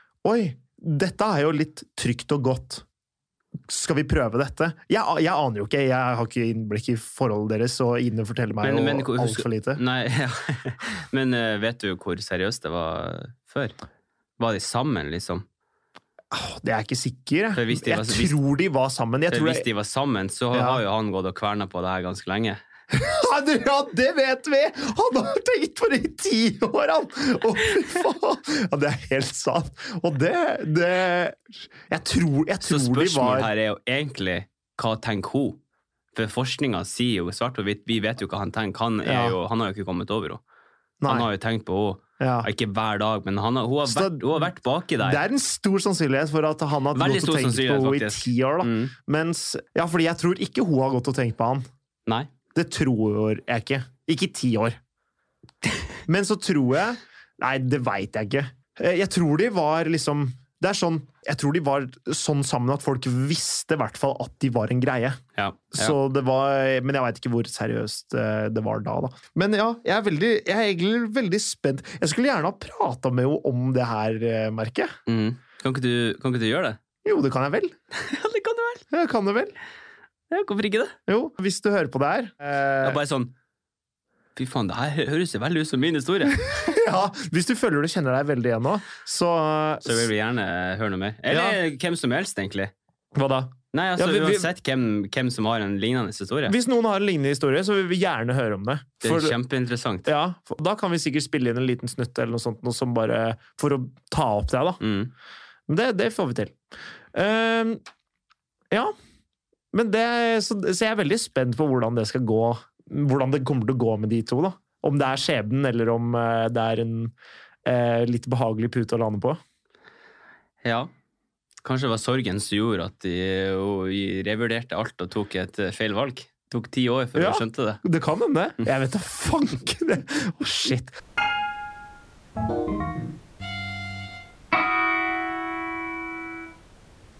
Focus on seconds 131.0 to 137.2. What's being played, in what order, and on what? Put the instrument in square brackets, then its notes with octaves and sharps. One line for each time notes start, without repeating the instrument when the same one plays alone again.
[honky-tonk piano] G#5 F6 C7 D#7 F7
[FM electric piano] C#2 F#2 A2 A3 E5 G#5
D#4 F4 A#4 D5 F#5
B1 F3 G3 G#3 D#4 C6
E2 D#3 F5 C#6 A#6
A#2 D3 D#3 F3
[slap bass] G2 [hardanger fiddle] F5 F#5
[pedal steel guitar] E4 F#4 F#5 D#6 F6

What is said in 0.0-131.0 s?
Oi, dette er jo litt trygt og godt. Skal vi prøve dette? Jeg, jeg aner jo ikke, jeg har ikke innblikk i forholdet deres, og Ine forteller meg Men- men altfor lite. Nei, ja. Men eh, vet du hvor seriøst det var før? Var de sammen, liksom? Det er jeg ikke sikker. For Jeg, var- hvis- tror de var sammen. Jeg tror hvis de var sammen, så Ja. har jo han gått og kverna på det her ganske lenge. Ja, det- vet vi! Han har tenkt på det i ti år, han! Å, fy faen! Ja, det er helt sant. Og det, det Jeg tror, jeg Så tror var spørsmålet her er jo egentlig hva tenker hun? For forskninga sier jo svart på hvitt, vi vet jo hva han tenker. Han, jo, han har jo ikke kommet over henne. Han har jo tenkt på henne. Ja. Ikke hver dag, men han har, hun, har vært, hun har vært baki der. Det er en stor sannsynlighet for at han har gått og tenkt på henne i ti år. da. Mm. Mens, ja, fordi jeg tror ikke hun har gått og tenkt på han. Nei. Det tror jeg ikke. Ikke i ti år. Men så tror jeg Nei, det veit jeg ikke. Eh, Jeg tror de var liksom Det er sånn Jeg tror de var sånn sammen at folk visste i hvert fall at de var en greie. Ja. ja. Så det var, Men jeg veit ikke hvor seriøst eh, det var da. da. Men ja, jeg er, veldig, jeg er egentlig veldig spent. Jeg skulle gjerne ha prata med henne om det her, merket merker jeg. Mm. Kan, ikke du, kan ikke du gjøre det? Jo, det kan jeg vel. Ja, det kan du vel. Jeg kan det vel. Ja, hvorfor ikke det? Jo, hvis du hører på det her. Det Eh, er bare sånn Fy faen, det her høres jo veldig ut som min historie. ja, hvis du føler du kjenner deg veldig igjen nå, så, Så vil vi gjerne høre noe mer. Eller hvem som helst, egentlig. Hva da? Nei, altså Ja, vi- vi- Uansett hvem, hvem som har en lignende historie. Hvis noen har en lignende historie, så vil vi gjerne høre om det. Det er kjempeinteressant. ja, for da kan vi sikkert spille inn en liten snutt eller noe sånt, noe som bare for å ta opp det. da. Mm. Men det, det får vi til. Uh, ja. Men det, så, så jeg er veldig spent på hvordan det skal gå. Hvordan det kommer til å gå med de to. da. Om det er skjebnen, eller om eh, det er en eh, litt behagelig pute å lande på. Ja. Kanskje det var sorgen som gjorde at de, de revurderte alt og tok et eh, feil valg. Det tok ti år før Ja. de skjønte det. Det kan hende. Jeg vet da fanken! Å, shit.